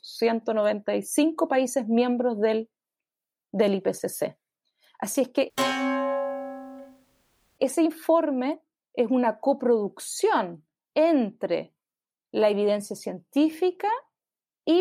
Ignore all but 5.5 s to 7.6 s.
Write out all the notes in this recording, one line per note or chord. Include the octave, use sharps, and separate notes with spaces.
C4 C#5 F#5 G#5